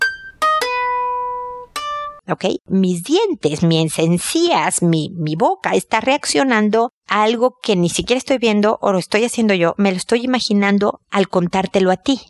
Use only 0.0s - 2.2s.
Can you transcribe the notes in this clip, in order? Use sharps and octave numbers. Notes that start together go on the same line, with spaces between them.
G6
D#5
B4
D5